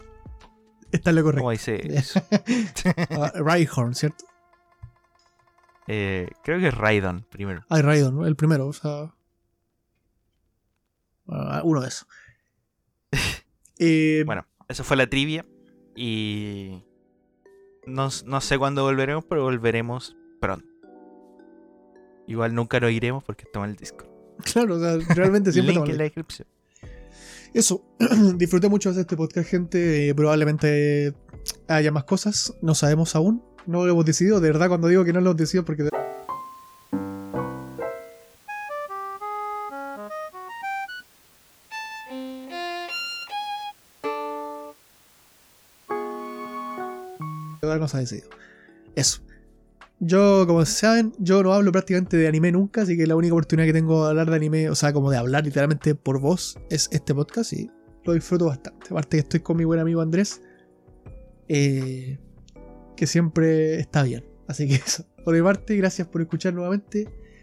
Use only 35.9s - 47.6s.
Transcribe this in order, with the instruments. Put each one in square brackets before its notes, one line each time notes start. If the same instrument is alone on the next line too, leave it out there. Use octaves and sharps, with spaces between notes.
[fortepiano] G4 A4 D#5 E5 F#5
C6
G2
C2 B4 C#6
A#4 C5 E5
[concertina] G#5
D5
G4
G#4
C#4
G#3
D#5
F#4
A#5
G5
F#6
[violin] A5
C4
F4
F6
G#5
[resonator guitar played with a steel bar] D4 A4
[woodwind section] G#3 B3 C#6 [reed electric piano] F4 G#4
[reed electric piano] F#4 F#5
D#3 C#6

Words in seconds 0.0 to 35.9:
Está en lo correcto. ¿Cómo dice eso? Ah, ¿cierto? Eh, creo que es Raidon primero. Ah, Raidon, el primero, o sea. ah, uno de esos. Eh, Bueno, esa fue la trivia. Y. No, no sé cuándo volveremos, pero volveremos pronto. Igual nunca lo iremos porque estamos en el disco. claro, o sea, realmente siempre Link en la descripción. Eso, disfruté mucho de este podcast, gente. eh, probablemente haya más cosas, no sabemos aún. No lo hemos decidido, de verdad, cuando digo que no lo hemos decidido, porque de